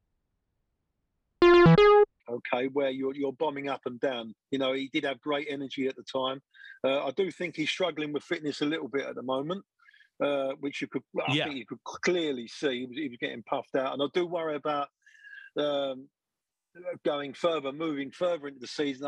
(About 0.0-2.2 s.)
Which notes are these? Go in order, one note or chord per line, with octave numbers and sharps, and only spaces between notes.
F4
F4
E3
G#4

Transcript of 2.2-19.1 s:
Okay, where you're you're bombing up and down. You know, he did have great energy at the time. Uh, I do think he's struggling with fitness a little bit at the moment. Uh, which you could, I yeah. think you could clearly see he was, he was getting puffed out, and I do worry about um, going further, moving further into the season.